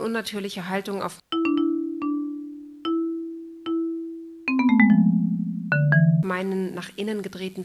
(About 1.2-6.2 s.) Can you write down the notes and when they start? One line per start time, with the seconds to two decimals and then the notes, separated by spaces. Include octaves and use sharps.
1.32 E4
1.45 D4
1.57 E4
2.02 D4
2.85 E4
3.66 E4
4.48 C4
4.59 B3
4.69 A3
4.80 G#3
4.90 F3
5.72 D3
5.92 E3